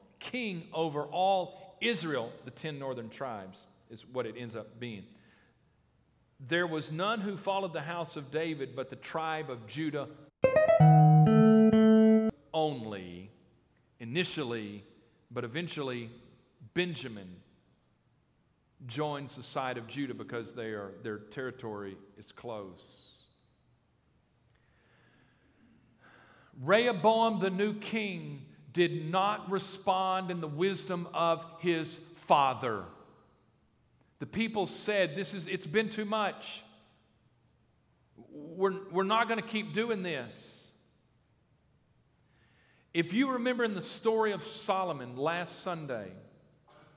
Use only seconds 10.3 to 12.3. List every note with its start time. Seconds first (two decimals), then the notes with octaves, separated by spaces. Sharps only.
10.44 C5
10.56 D#5
10.68 E5
10.80 D#3 F#5
11.27 A3
11.73 A3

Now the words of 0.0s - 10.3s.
king over all Israel, the ten northern tribes, is what it ends up being. There was none who followed the house of David but the tribe of Judah